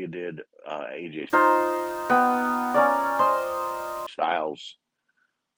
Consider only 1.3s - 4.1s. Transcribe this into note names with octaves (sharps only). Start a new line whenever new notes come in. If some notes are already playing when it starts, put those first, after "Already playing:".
D#4 F4 C5
B3 G5
C#4 A#4 D5
C5 D#5 C6